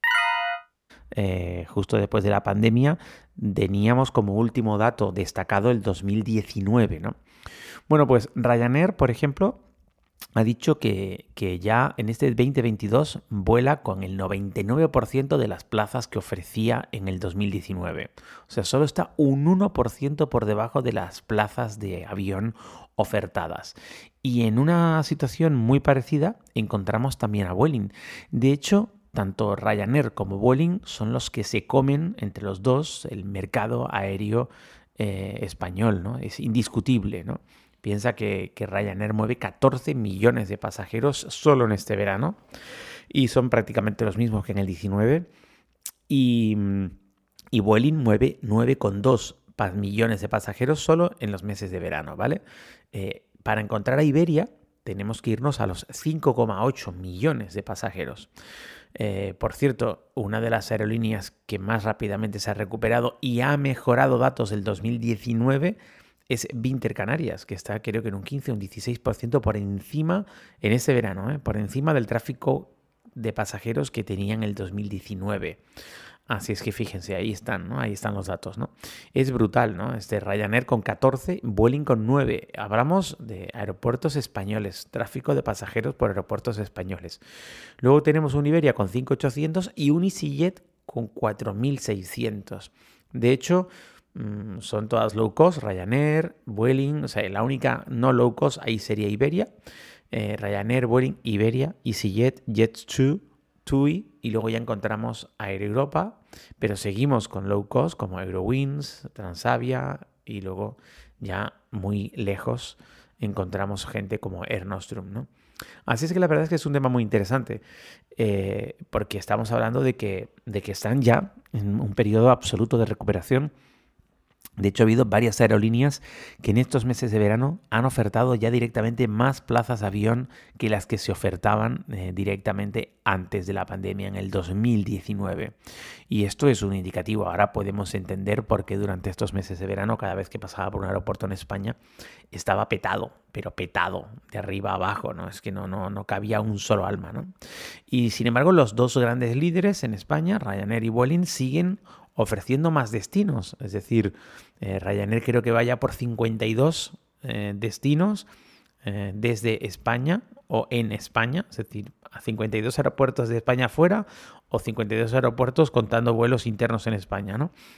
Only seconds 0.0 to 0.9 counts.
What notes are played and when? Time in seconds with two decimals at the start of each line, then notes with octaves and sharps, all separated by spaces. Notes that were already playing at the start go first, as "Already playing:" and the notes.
0.04 A#5
0.07 B5
0.11 F#6
0.15 F5
0.18 D#6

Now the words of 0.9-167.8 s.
eh, justo después de la pandemia, teníamos como último dato destacado el 2019, ¿no? Bueno, pues Ryanair, por ejemplo, ha dicho que, que, ya en este 2022 vuela con el 99% de las plazas que ofrecía en el 2019. O sea, solo está un 1% por debajo de las plazas de avión ofertadas. Y en una situación muy parecida encontramos también a Vueling. De hecho, tanto Ryanair como Vueling son los que se comen entre los dos el mercado aéreo eh, español, ¿no? Es indiscutible, ¿no? Piensa que, Ryanair mueve 14 millones de pasajeros solo en este verano y son prácticamente los mismos que en el 19 y, y Vueling mueve 9,2 millones de pasajeros solo en los meses de verano, ¿vale? Eh, para encontrar a Iberia tenemos que irnos a los 5,8 millones de pasajeros. Eh, por cierto, una de las aerolíneas que más rápidamente se ha recuperado y ha mejorado datos del 2019 es Vinter Canarias, que está creo que en un 15 o un 16% por encima en este verano, ¿eh? por encima del tráfico de pasajeros que tenía en el 2019. Así es que fíjense, ahí están, ¿no? Ahí están los datos, ¿no? Es brutal, ¿no? Este Ryanair con 14, Vueling con 9. Hablamos de aeropuertos españoles, tráfico de pasajeros por aeropuertos españoles. Luego tenemos un Iberia con 5.800 y un EasyJet con 4.600. De hecho, mm, son todas low cost, Ryanair, Vueling, o sea, la única no low cost ahí sería Iberia. Eh, Ryanair, Vueling, Iberia, EasyJet, Jet2, TUI y luego ya encontramos Air Europa, pero seguimos con low cost como Eurowings, Transavia y luego ya muy lejos encontramos gente como Air Nostrum, ¿no? Así es que la verdad es que es un tema muy interesante, eh, porque estamos hablando de que, de que están ya en un periodo absoluto de recuperación de hecho, ha habido varias aerolíneas que en estos meses de verano han ofertado ya directamente más plazas de avión que las que se ofertaban eh, directamente antes de la pandemia en el 2019. Y esto es un indicativo. Ahora podemos entender por qué durante estos meses de verano, cada vez que pasaba por un aeropuerto en España, estaba petado, pero petado, de arriba a abajo, ¿no? Es que no, no, no cabía un solo alma, ¿no? Y sin embargo, los dos grandes líderes en España, Ryanair y Vueling, siguen ofreciendo más destinos. Es decir, eh, Ryanair creo que vaya por 52 eh, destinos eh, desde España o en España, es decir, a 52 aeropuertos de España afuera o 52 aeropuertos contando vuelos internos en España, ¿no?